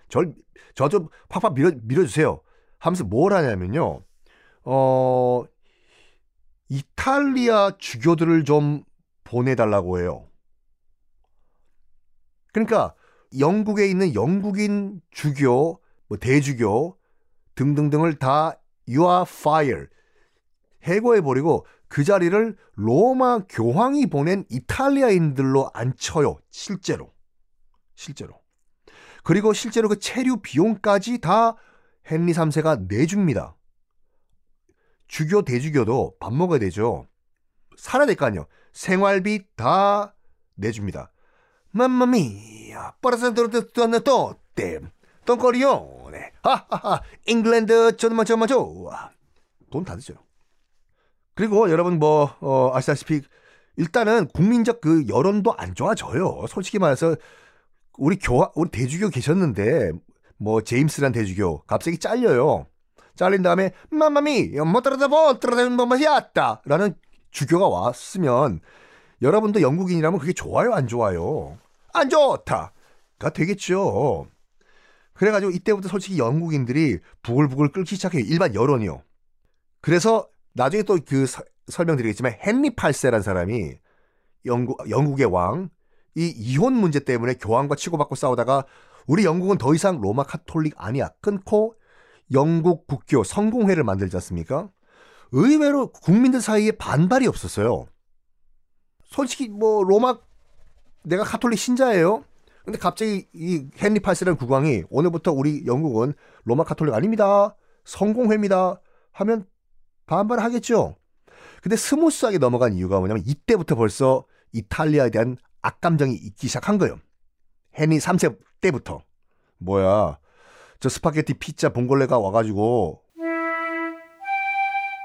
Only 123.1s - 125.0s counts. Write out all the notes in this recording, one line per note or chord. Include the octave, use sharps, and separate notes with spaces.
E4
G5